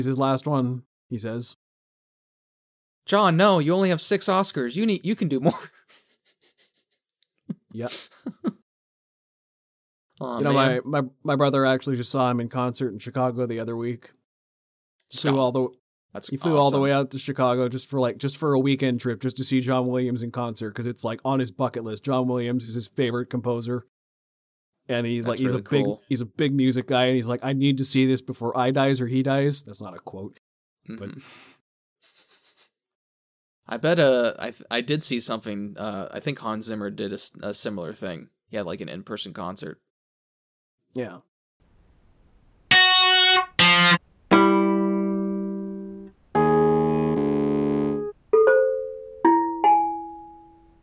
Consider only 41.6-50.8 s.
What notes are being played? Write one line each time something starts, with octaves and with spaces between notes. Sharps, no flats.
F#4
F3
G3 E4
D#2 G#4
D2
A4
C5
E4
G#5